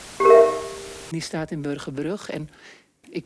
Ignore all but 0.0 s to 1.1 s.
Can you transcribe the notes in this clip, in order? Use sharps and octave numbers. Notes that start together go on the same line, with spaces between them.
G4
A#4
E5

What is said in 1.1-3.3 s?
die staat in Burgerbrug. En ik